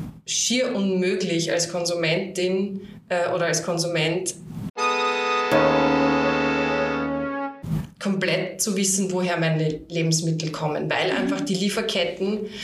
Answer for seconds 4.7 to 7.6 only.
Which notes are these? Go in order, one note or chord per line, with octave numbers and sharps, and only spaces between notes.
G#3 B3 A4 D#6
D#2 C#4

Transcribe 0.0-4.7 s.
schier unmöglich als Konsumentin äh, oder als Konsument